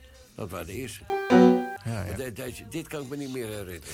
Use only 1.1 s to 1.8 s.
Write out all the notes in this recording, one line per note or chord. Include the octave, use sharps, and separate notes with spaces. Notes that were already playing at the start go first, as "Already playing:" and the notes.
Already playing: G4
F#3 B3